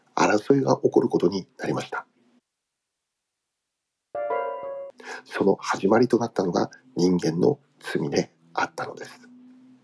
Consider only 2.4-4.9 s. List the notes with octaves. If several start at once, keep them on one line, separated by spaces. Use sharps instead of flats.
D5 F5
A#4 C5 C#5 F5 B5
C#5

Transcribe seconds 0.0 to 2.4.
争いが起こることになりました。